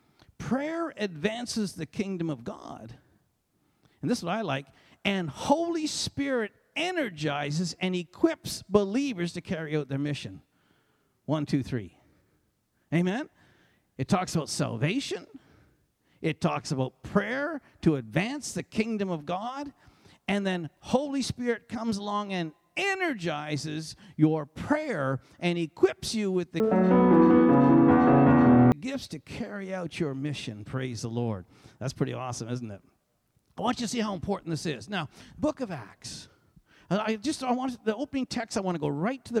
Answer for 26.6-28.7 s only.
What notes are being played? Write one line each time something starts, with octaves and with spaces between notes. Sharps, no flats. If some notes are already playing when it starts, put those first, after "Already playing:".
Already playing: A3
F#3
B3
E3
B3
C#3
E3
E2
C#3
E2
B2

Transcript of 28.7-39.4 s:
gifts to carry out your mission. Praise the Lord. That's pretty awesome, isn't it? I want you to see how important this is. Now, book of Acts. Uh, I just I want the opening text I want to go right to the